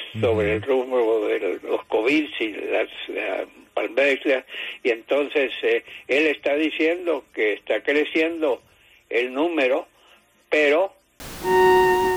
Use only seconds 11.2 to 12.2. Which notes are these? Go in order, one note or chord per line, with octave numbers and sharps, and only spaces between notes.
F#4 A#5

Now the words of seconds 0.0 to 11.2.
sobre el rumbo de los COVID y las pandemias. Y entonces eh, él está diciendo que está creciendo el número, pero